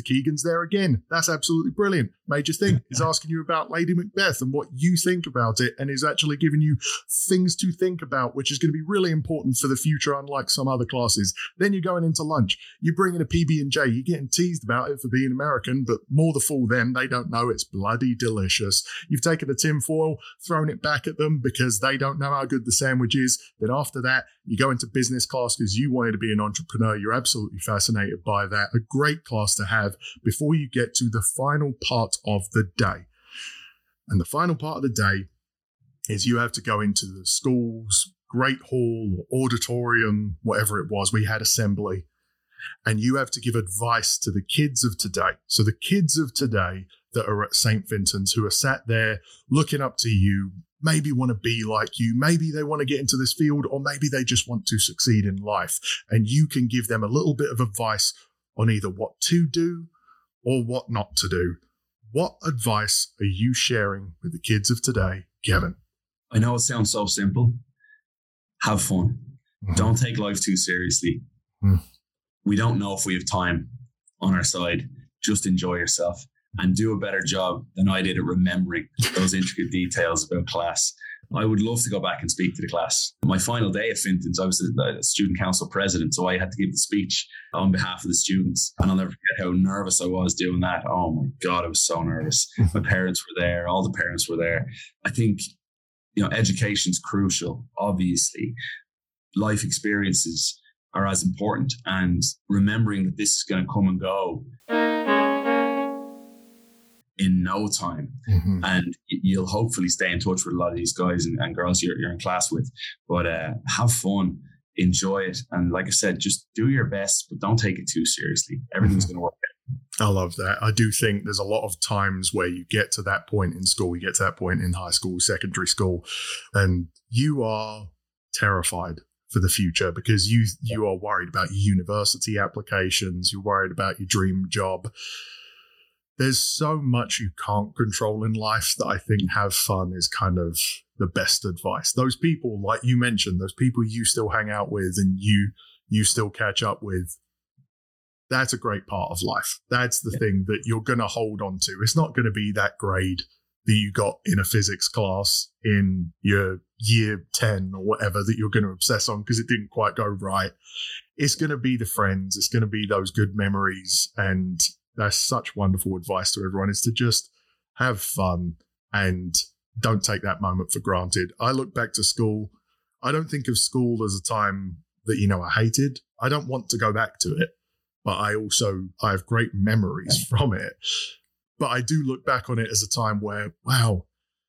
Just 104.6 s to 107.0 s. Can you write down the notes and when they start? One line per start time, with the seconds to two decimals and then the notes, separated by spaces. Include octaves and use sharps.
104.69 A#3 D#4
105.07 G#3 C#4
105.45 A#3 C#4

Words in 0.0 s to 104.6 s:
Keegan's there again. That's absolutely brilliant. Major thing is asking you about Lady Macbeth and what you think about it, and is actually giving you things to think about, which is going to be really important for the future, unlike some other classes. Then you're going into lunch. You're bringing a PB and J. You're getting teased about it for being American, but more the fool them. They don't know it's bloody delicious. You've taken a tin foil, thrown it back at them because they don't know how good the sandwich is. Then after that, you go into business class because you wanted to be an entrepreneur. You're absolutely fascinated by that. A great class to have before you get to the final part of the day. And the final part of the day is you have to go into the school's great hall or auditorium, whatever it was. We had assembly. And you have to give advice to the kids of today. So the kids of today that are at St. Vincent's who are sat there looking up to you, maybe want to be like you, maybe they want to get into this field, or maybe they just want to succeed in life. And you can give them a little bit of advice on either what to do or what not to do. What advice are you sharing with the kids of today, Kevin? I know it sounds so simple. Have fun. Don't take life too seriously. Mm. We don't know if we have time on our side. Just enjoy yourself and do a better job than I did at remembering those intricate details about class. I would love to go back and speak to the class. My final day at Fintan's, I was the student council president, so I had to give the speech on behalf of the students. And I'll never forget how nervous I was doing that. Oh my God, I was so nervous. My parents were there, all the parents were there. I think, you know, education's crucial, obviously. Life experiences are as important and remembering that this is going to come and go